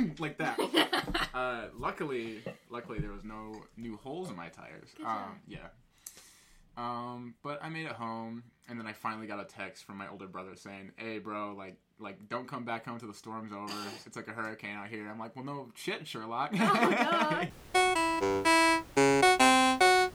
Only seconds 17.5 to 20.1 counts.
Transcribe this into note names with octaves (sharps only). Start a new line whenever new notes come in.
F#4
E4
G2
E4
C#3
F#4
C4
F#4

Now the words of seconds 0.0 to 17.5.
like that. uh, luckily, luckily there was no new holes in my tires. Um, yeah. Um, but I made it home, and then I finally got a text from my older brother saying, "Hey, bro, like, like, don't come back home till the storm's over. It's like a hurricane out here." I'm like, "Well, no shit, Sherlock." God.